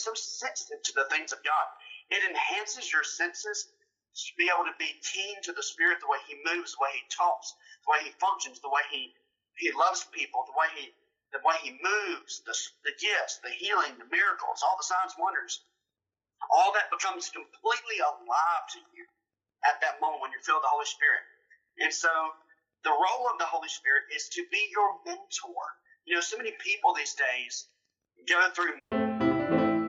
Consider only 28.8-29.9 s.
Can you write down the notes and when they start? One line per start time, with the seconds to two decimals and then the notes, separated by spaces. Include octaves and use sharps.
28.92 A3 C4
29.20 C3 E4
29.31 E4
29.40 D4
29.48 E3 A3 C4
29.58 E4